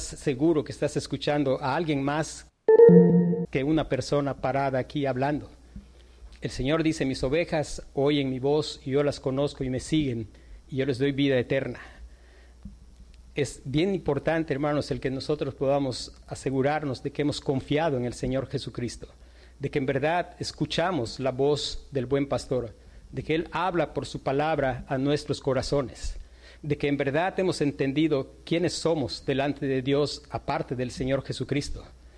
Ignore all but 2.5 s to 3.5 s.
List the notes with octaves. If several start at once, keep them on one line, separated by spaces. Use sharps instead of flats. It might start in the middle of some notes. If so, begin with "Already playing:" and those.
A4
A#4
F3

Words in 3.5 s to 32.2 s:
que una persona parada aquí hablando? El Señor dice, mis ovejas oyen mi voz y yo las conozco y me siguen y yo les doy vida eterna es bien importante, hermanos, el que nosotros podamos asegurarnos de que hemos confiado en el Señor Jesucristo, de que en verdad escuchamos la voz del buen pastor, de que Él habla por su palabra a nuestros corazones, de que en verdad hemos entendido quiénes somos delante de Dios aparte del Señor Jesucristo.